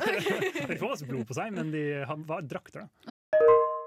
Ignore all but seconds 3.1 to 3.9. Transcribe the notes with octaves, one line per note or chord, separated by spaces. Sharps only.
D#5
A#4
C6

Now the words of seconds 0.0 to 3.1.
de får masse blod på seg, men de har- var drakter, da.